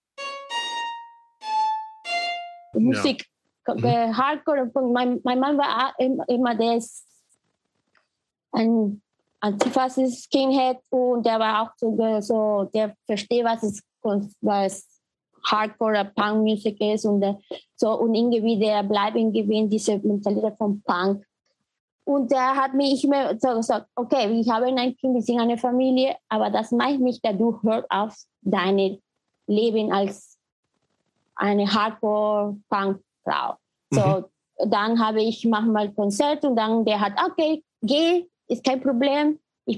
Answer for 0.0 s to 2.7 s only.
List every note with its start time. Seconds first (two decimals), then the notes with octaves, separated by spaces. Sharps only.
0.18 C#5
0.50 A#5
1.42 A5
2.05 F5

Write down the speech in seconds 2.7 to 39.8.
Musik, äh, Hardcore. Mein, mein Mann war immer, der ein Antifasis Skinhead und der war auch so, so der versteht, was es was Hardcore Punk Music ist und der, so und irgendwie der bleibt irgendwie in diese Mentalität von Punk. Und der hat mich immer so gesagt, okay, ich habe ein Kind, wir sind eine Familie, aber das macht nicht, dass du hört auf deine Leben als eine Hardcore-Punk-Frau. So, dann habe ich manchmal Konzert und dann der hat, okay, geh, ist kein Problem, ich